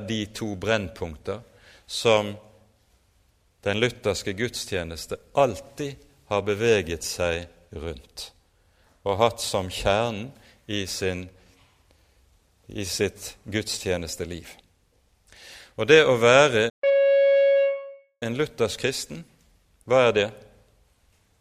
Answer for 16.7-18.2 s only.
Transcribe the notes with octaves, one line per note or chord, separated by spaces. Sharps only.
C#5